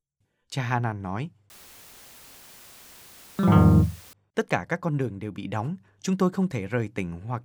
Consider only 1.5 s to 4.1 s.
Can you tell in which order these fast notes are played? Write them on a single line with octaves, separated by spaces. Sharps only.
G3 F3 G#2 D#3 E2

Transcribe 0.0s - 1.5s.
Cha Hanan nói,